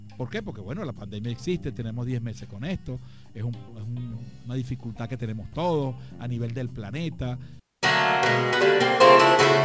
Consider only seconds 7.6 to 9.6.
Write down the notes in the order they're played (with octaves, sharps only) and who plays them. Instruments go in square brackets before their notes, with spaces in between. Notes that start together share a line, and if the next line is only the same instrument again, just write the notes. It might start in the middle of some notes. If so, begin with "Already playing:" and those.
[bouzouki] D3 F#3 A3 A#3
B2 G#3
B3
D3 G3 A#3
A#3 C4
C#3 F3 A3 A#3 C4
D4 E4
C#3 F3 A3 E4 F#4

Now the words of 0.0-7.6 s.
¿Por qué? Porque bueno, la pandemia existe, tenemos 10 meses con esto, es, una dificultad que tenemos todos a nivel del planeta,